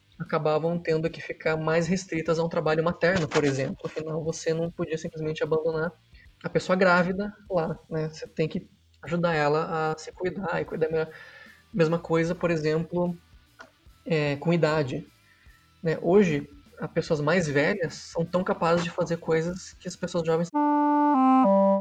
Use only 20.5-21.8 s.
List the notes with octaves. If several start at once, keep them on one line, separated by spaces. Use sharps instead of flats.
D4
C4
G3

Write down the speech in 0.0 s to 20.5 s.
acabavam tendo que ficar mais restritas a um trabalho materno, por exemplo. Afinal, você não podia simplesmente abandonar a pessoa grávida lá, né? Você tem que ajudar ela a se cuidar e cuidar melhor. Mesma coisa, por exemplo, é, com idade. Né? Hoje, as pessoas mais velhas são tão capazes de fazer coisas que as pessoas jovens